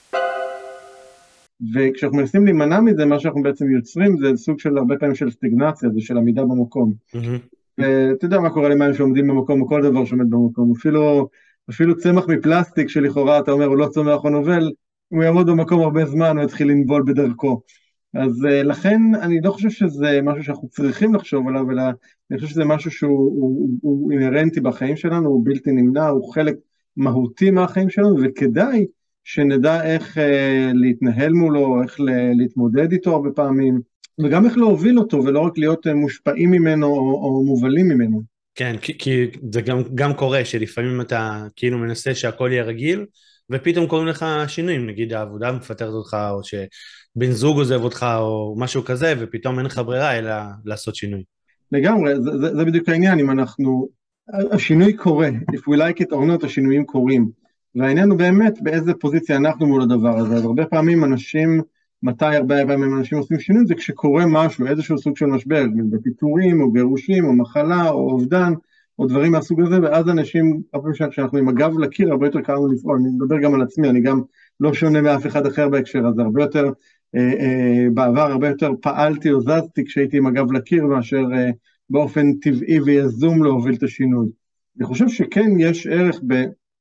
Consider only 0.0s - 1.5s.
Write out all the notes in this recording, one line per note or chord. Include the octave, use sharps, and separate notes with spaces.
G4 C5 E5 F5 D#6 F#6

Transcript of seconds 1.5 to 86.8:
וכשאנחנו מנסים להימנע מזה, מה שאנחנו בעצם יוצרים זה סוג של הרבה פעמים של סטגנציה, זה של עמידה במקום. ואתה יודע מה קורה למים שעומדים במקום, או כל דבר שעומד במקום, אפילו, אפילו צמח מפלסטיק שלכאורה אתה אומר הוא לא צומח או נובל, הוא יעמוד במקום הרבה זמן, הוא יתחיל לנבול בדרכו. אז uh, לכן אני לא חושב שזה משהו שאנחנו צריכים לחשוב עליו, אלא אני חושב שזה משהו שהוא הוא, הוא אינהרנטי בחיים שלנו, הוא בלתי נמנע, הוא חלק מהותי מהחיים שלנו, וכדאי שנדע איך אה, להתנהל מולו, איך להתמודד איתו הרבה פעמים, וגם איך להוביל אותו ולא רק להיות אה, מושפעים ממנו או, או מובלים ממנו. כן, כי, כי זה גם, גם קורה שלפעמים אתה כאילו מנסה שהכל יהיה רגיל, ופתאום קוראים לך שינויים, נגיד העבודה מפטרת אותך, או שבן זוג עוזב אותך, או משהו כזה, ופתאום אין לך ברירה אלא לעשות שינוי. לגמרי, זה, זה, זה בדיוק העניין, אם אנחנו, השינוי קורה, if we like it or not, השינויים קורים. והעניין הוא באמת באיזה פוזיציה אנחנו מול הדבר הזה, אז הרבה פעמים אנשים, מתי הרבה פעמים אנשים עושים שינוי, זה כשקורה משהו, איזשהו סוג של משבר, בפיטורים או גירושים או מחלה או אובדן או דברים מהסוג הזה, ואז אנשים, כשאנחנו עם הגב לקיר, הרבה יותר קל לנו לפעול, אני מדבר גם על עצמי, אני גם לא שונה מאף אחד אחר בהקשר הזה, הרבה יותר, אה, אה, בעבר הרבה יותר פעלתי או זזתי כשהייתי עם הגב לקיר מאשר אה, באופן טבעי ויזום להוביל את השינוי. אני חושב שכן יש ערך ב,